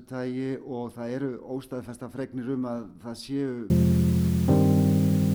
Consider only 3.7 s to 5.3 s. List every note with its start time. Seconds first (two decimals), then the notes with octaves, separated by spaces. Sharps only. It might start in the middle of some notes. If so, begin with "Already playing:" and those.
Already playing: F2 C3 F3 G#3
4.48 G2 D#3 G3 C4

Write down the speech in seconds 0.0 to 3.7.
tægi og það eru óstæðfesta fregnir um að það séu